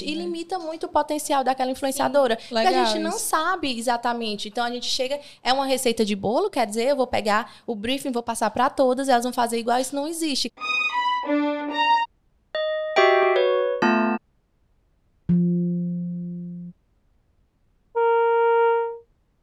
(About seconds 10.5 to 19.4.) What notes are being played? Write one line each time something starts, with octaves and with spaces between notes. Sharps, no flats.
D#6
B5
D4
A#5
D#5
F#4 G4 D#5 E5 G5
F#4
B4 C#5
A3 B3 F4 A5
F3
A#4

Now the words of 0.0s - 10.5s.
ali, E né? limita muito o potencial daquela influenciadora. Porque a legal gente não isso. sabe exatamente. Então a gente chega, é uma receita de bolo, quer dizer, eu vou pegar o briefing, vou passar para todas, elas vão fazer igual, isso não existe.